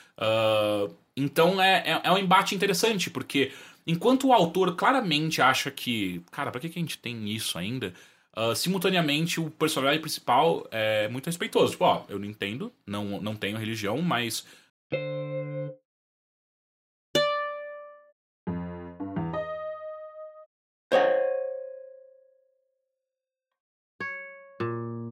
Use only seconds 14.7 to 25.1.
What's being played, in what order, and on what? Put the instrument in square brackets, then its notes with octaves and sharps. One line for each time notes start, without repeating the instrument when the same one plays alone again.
[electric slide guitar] D3 C5
[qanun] D5
[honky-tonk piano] F2
G2
E2
D#5
[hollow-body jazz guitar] C5 C#5 D#5 F#5
[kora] C#5
A#2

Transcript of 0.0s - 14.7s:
Ah, então é, é, é um embate interessante, porque enquanto o autor claramente acha que, cara, pra que, que a gente tem isso ainda? Ah, simultaneamente, o personagem principal é muito respeitoso. Tipo, ó, eu não entendo, não, não tenho religião, mas